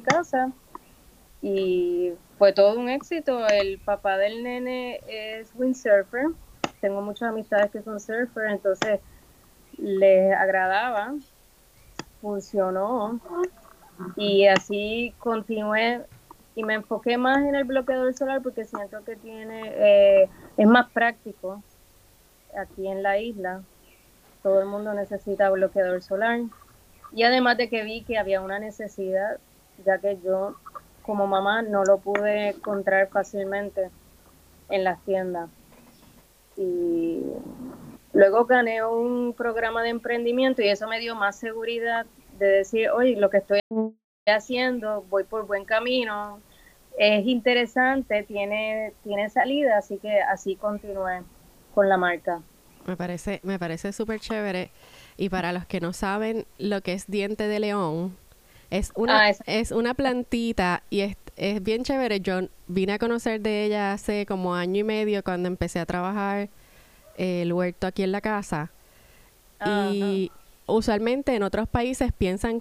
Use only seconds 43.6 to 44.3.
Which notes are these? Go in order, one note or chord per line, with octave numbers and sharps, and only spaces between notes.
A3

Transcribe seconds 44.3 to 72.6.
haciendo, voy por buen camino, es interesante, tiene, tiene salida, así que así continué con la marca. Me parece, me parece súper chévere. Y para los que no saben lo que es diente de león, es una, ah, es una plantita y es, es bien chévere. Yo vine a conocer de ella hace como año y medio cuando empecé a trabajar el huerto aquí en la casa. Y usualmente en otros países piensan